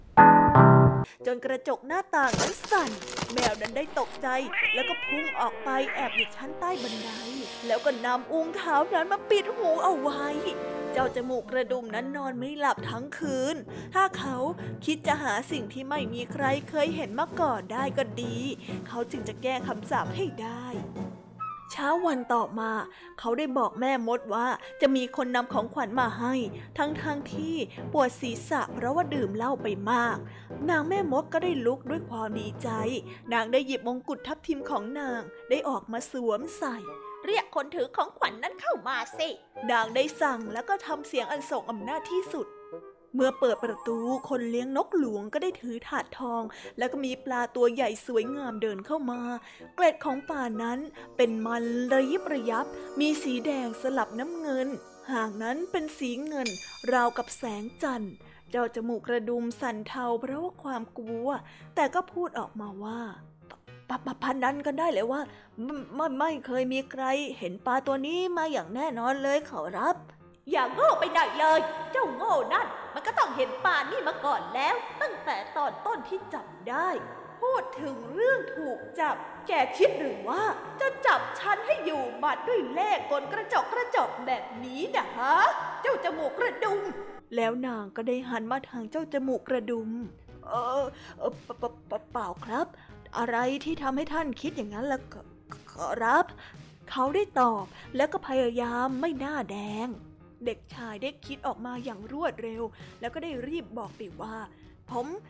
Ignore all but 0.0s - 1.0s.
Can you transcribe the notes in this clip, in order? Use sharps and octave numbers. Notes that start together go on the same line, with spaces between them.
E3 G#3 B3 D4 A5
C3 E3 G3